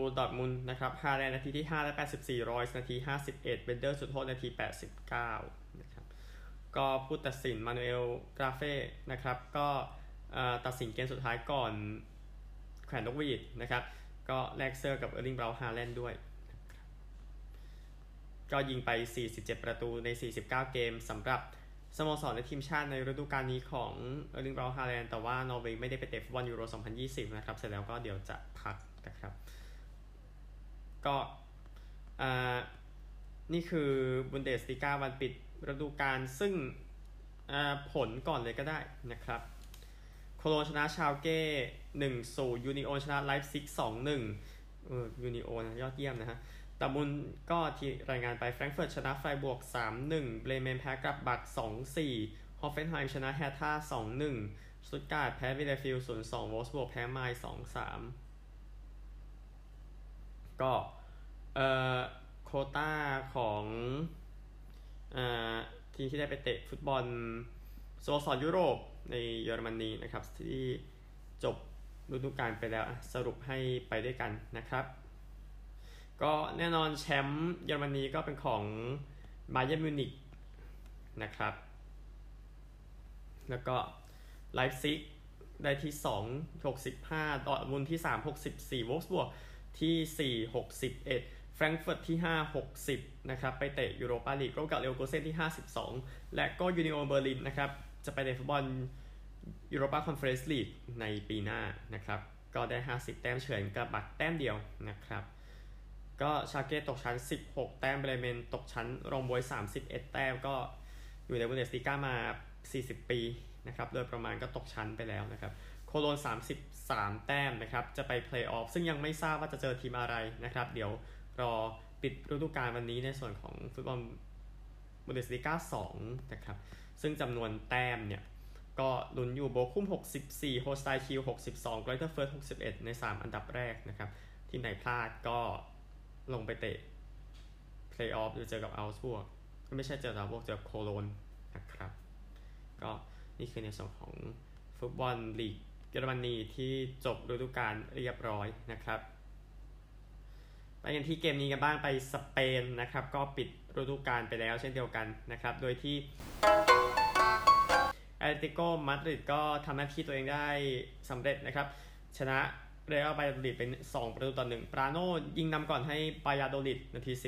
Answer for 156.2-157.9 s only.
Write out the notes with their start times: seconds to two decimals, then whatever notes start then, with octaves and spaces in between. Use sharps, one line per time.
156.43 G#3 E4
156.68 F#4 B4 C6
156.97 A5
157.15 A3 F#4
157.47 C#6
157.69 F3 C#4 B4 G5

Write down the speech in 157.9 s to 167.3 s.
แอตเลติโกมาดริดก็ทำหน้าที่ตัวเองได้สำเร็จนะครับชนะ เรอัลบายาโดลิดเป็น 2 ประตูต่อ1ปลาโน ยิงนำก่อนให้บายาโดลิดนาที